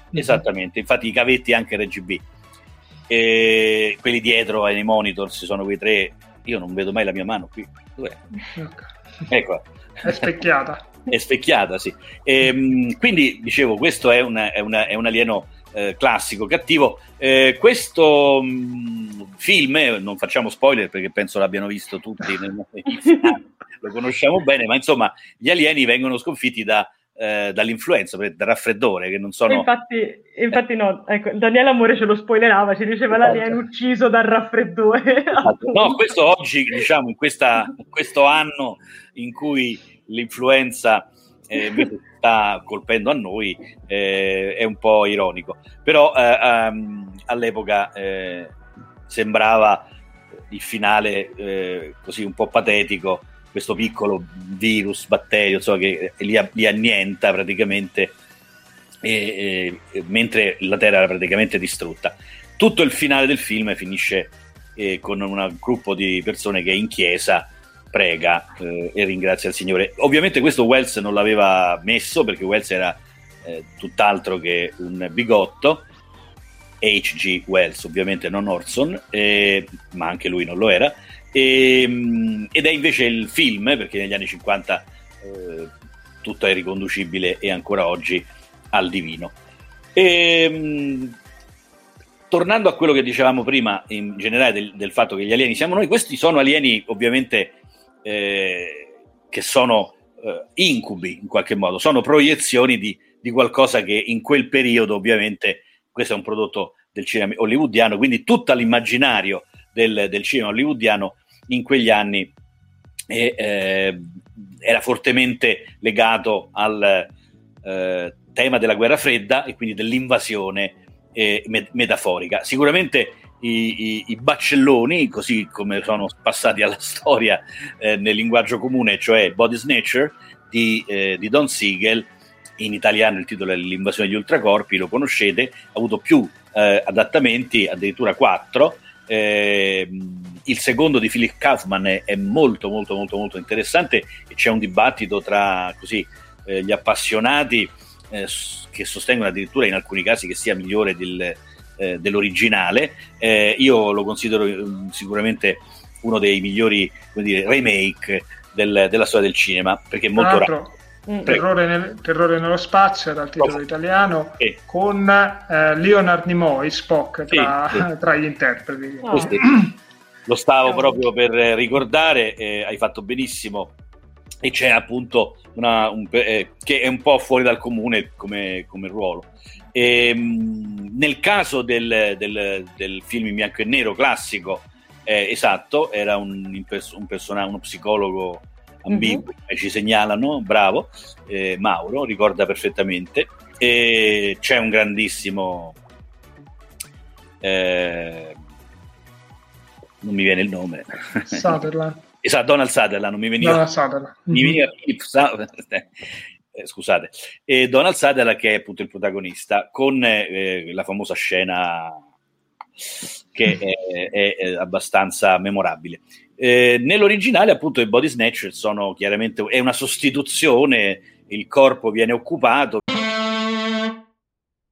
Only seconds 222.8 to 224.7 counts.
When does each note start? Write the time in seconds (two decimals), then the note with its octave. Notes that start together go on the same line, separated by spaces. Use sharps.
222.89 C4
222.95 A3